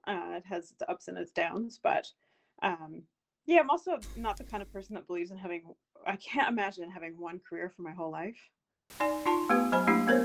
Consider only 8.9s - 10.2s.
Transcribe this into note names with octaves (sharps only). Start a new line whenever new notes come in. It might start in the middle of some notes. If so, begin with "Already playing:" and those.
D#4 D5 G#5
D#4 F4 A5 C6
A3 B3 G4 B4
F#3 C5 G#5 B5
A3 A#3 D4 E4 G4
A3 B3 A#4 C5 C#5